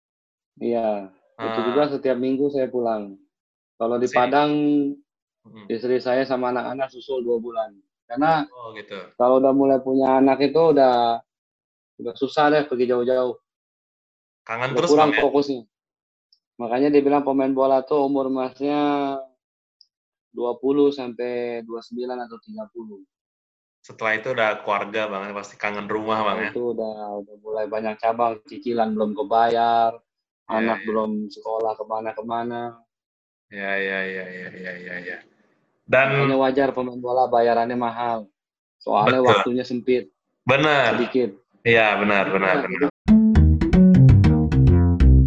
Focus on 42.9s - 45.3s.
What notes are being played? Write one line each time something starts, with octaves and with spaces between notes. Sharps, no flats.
A3
D#2
E4
F#3
C3
G2
D#2
C2
F2
C2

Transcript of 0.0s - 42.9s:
Iya, itu Ah, juga setiap minggu saya pulang. Kalau di Sini. Padang, mm-mm. istri saya sama anak-anak susul dua bulan. Karena Oh gitu. kalau udah mulai punya anak itu udah udah susah deh pergi jauh-jauh. Kangen Udah terus kurang bang ya? fokusnya. Makanya dibilang pemain bola tuh umur emasnya 20 sampai 29 atau 30. Setelah itu udah keluarga bang, ya, pasti kangen rumah bang ya? Itu udah udah mulai banyak cabang, cicilan belum kebayar, Ya, anak ya. belum sekolah ke mana-kemana. Ya ya ya ya ya ya ya. Dan Makanya wajar pemain bola bayarannya mahal. Soalnya Betul. waktunya sempit, benar, sedikit. iya benar benar Nah, benar.